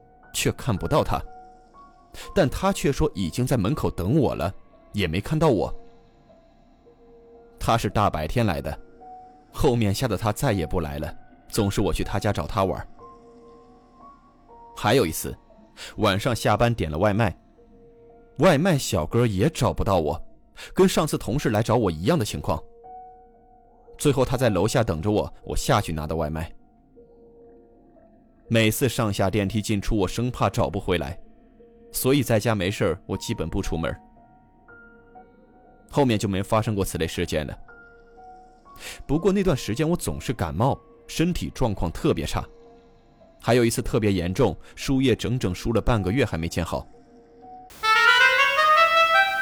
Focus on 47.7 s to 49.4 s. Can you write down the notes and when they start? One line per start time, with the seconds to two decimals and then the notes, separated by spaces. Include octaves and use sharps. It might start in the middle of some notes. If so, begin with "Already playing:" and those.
47.83 A4
47.95 A#4
48.07 B4
48.21 C5
48.38 C#5
48.57 D#5
48.77 E5
48.96 E5
49.14 G5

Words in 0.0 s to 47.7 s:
却看不到他，但他却说已经在门口等我了，也没看到我。他是大白天来的，后面吓得他再也不来了，总是我去他家找他玩。还有一次，晚上下班点了外卖，外卖小哥也找不到我，跟上次同事来找我一样的情况。最后他在楼下等着我，我下去拿的外卖。每次上下电梯进出，我生怕找不回来，所以在家没事我基本不出门。后面就没发生过此类事件了。不过那段时间我总是感冒，身体状况特别差。还有一次特别严重，输液整整输了半个月还没见好。